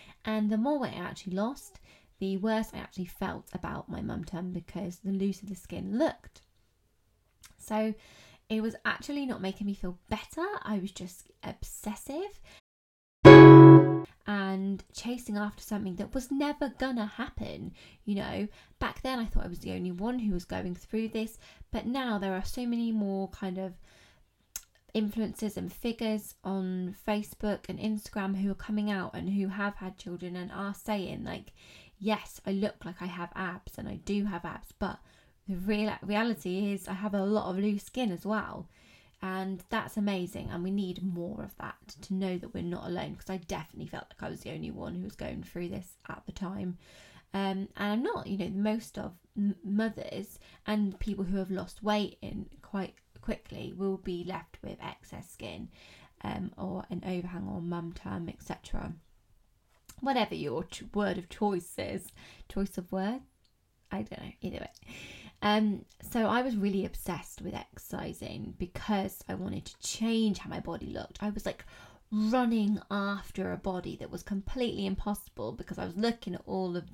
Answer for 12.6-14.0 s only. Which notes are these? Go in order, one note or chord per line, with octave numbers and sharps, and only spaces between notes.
C#3 E4 F#4 G#4 C#5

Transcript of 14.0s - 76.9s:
and chasing after something that was never gonna happen. You know, back then I thought I was the only one who was going through this, but now there are so many more kind of influencers and figures on Facebook and Instagram who are coming out and who have had children and are saying like, yes, I look like I have abs and I do have abs, but the real reality is I have a lot of loose skin as well. And that's amazing, and we need more of that to know that we're not alone. Because I definitely felt like I was the only one who was going through this at the time. Um, and I'm not, you know, most of mothers and people who have lost weight in quite quickly will be left with excess skin um, or an overhang or mum tum, etc. Whatever your word of choice is, choice of word, I don't know, either way. Um, so I was really obsessed with exercising because I wanted to change how my body looked. I was like running after a body that was completely impossible because I was looking at all of